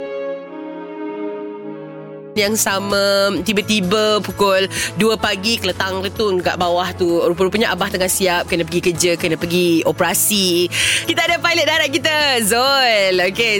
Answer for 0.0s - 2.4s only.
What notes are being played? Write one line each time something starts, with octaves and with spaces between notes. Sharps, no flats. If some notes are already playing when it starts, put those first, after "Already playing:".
Already playing: F3 C#4 G#4 C#5
F3 C#4 D#4 G#4
D#3 G#3 C#4
D#3 G#3 C#4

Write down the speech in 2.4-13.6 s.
yang sama. Tiba-tiba pukul 2 pagi Keletang tu kat bawah tu Rupa-rupanya abah tengah siap Kena pergi kerja Kena pergi operasi. Kita ada pilot darat kita Zul Okay